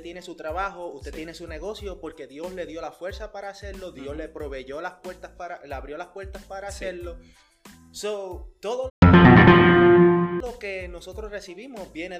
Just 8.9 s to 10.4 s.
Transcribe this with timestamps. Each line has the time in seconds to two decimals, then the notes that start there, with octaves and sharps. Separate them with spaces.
9.02 F2
9.13 F3
9.25 B2
9.36 G2
9.47 F3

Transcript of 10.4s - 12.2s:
lo que nosotros recibimos viene